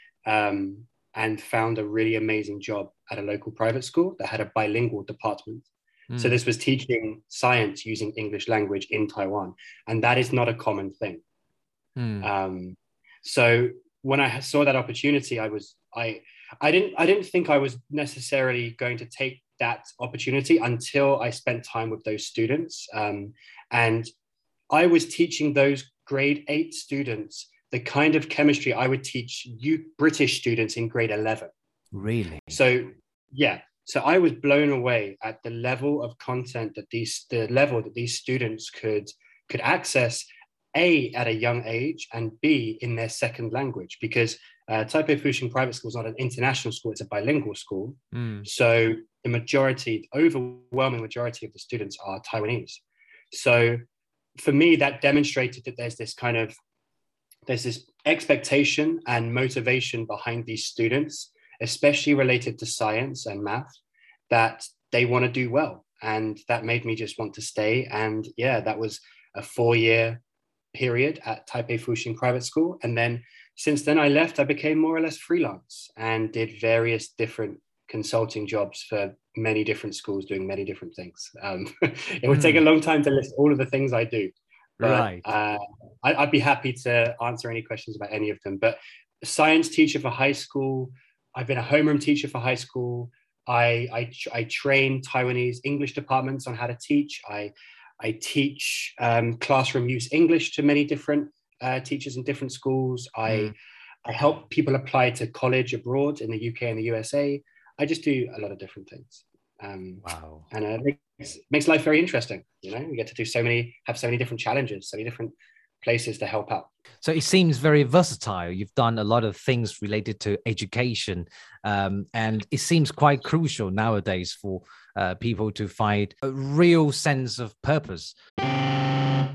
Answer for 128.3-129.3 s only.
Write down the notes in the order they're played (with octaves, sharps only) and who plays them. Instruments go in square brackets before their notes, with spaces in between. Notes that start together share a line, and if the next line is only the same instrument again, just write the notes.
[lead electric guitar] C#3 G4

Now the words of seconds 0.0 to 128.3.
Um, and found a really amazing job at a local private school that had a bilingual department. So Mm. this was teaching science using English language in Taiwan, and that is not a common thing. Mm. Um, so when I saw that opportunity, I was I I didn't I didn't think I was necessarily going to take that opportunity until I spent time with those students, um, and I was teaching those grade eight students the kind of chemistry I would teach you British students in grade eleven. Really? So yeah, so I was blown away at the level of content that these the level that these students could could access a at a young age and b in their second language because uh, Taipei Fuxing Private School is not an international school; it's a bilingual school. Mm. So the majority, the overwhelming majority of the students are Taiwanese. So for me, that demonstrated that there's this kind of there's this expectation and motivation behind these students, especially related to science and math, that they want to do well. And that made me just want to stay. And yeah, that was a four year period at Taipei Fuxing Private School. And then since then I left, I became more or less freelance and did various different consulting jobs for many different schools doing many different things. Um, it would take a long time to list all of the things I do. But, Right. Uh, I, I'd be happy to answer any questions about any of them. But science teacher for high school. I've been a homeroom teacher for high school. I, I, I train Taiwanese English departments on how to teach. I, I teach um, classroom use English to many different uh, teachers in different schools. I, mm. I help people apply to college abroad in the UK and the USA. I just do a lot of different things. Um, wow. And uh, it makes, makes life very interesting. You know, we get to do so many, have so many different challenges, so many different places to help out. So it seems very versatile. You've done a lot of things related to education, um, and it seems quite crucial nowadays for uh, people to find a real sense of purpose